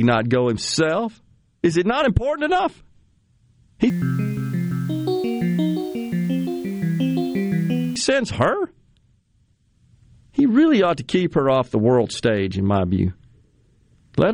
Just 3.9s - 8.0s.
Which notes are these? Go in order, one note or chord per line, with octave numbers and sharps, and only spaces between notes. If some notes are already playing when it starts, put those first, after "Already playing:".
Already playing: F3
C3
G#3
C3
F3
C3
D#4
F#4
A#3
F3
D#4
F#4
A#3
F3
C4
F4
G3
E3
C4
F4
G3
E3
B3